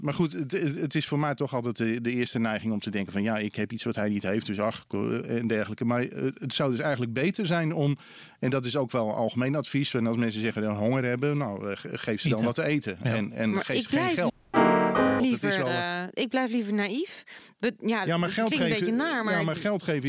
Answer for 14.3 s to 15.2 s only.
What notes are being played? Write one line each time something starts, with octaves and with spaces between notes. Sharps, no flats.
D3 F#3 A#3 D#4 E4 G4
G#2 G#3 C4 B4 D#5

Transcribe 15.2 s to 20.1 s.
Het liever, is wel, eh, ik blijf liever naïef. Be- ja, ja, maar geld klinkt geven, een beetje naar, maar, ja, maar geld geven